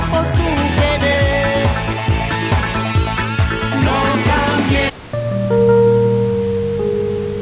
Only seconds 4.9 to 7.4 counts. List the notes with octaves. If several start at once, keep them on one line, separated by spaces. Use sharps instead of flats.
A#2 D5
G3 D5
G3 A#4
A#2 A#4
A#2
G3
G2
G2
D3
G#3 G#4
G2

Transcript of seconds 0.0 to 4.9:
por tu querer. No cambié,